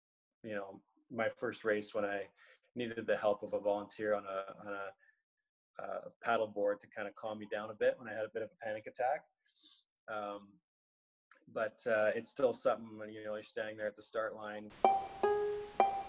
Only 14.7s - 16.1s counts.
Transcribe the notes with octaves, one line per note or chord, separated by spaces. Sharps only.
G5
G#4
G5